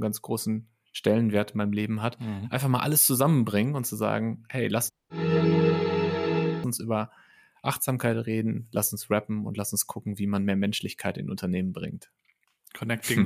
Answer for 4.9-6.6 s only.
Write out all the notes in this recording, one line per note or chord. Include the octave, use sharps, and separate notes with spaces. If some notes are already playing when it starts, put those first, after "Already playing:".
F#2 E3 G#4 A#4 A5 E6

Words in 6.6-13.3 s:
uns über Achtsamkeit reden, lass uns rappen und lass uns gucken, wie man mehr Menschlichkeit in Unternehmen bringt. Connecting